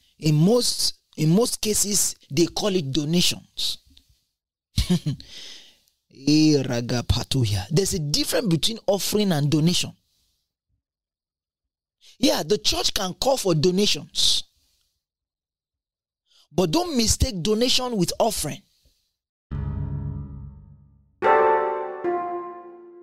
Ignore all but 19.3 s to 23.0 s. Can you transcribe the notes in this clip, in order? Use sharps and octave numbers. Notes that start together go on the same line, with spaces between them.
G1 C#2
F#4 G4 A4 C5 D5
F4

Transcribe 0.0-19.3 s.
in most in most cases, they call it donations. Eh, There's a difference between offering and donation. Yeah, the church can call for donations. But don't mistake donation with offering